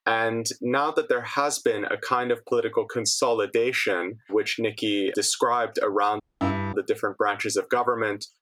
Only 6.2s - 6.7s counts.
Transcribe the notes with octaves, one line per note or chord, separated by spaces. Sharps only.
G2 E4